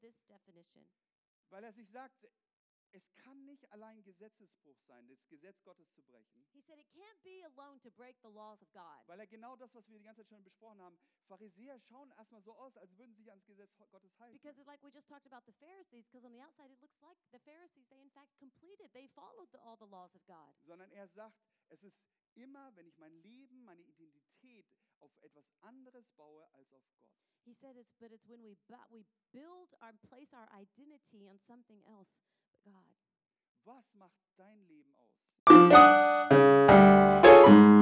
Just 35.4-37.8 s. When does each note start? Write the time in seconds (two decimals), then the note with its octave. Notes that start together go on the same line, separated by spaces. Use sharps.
35.47 F3 D6
35.70 D4 F#5 D#6
36.31 C#3
36.68 D2 G3
37.23 F4 G#4 A4 C#5 G#5
37.44 G#2 B5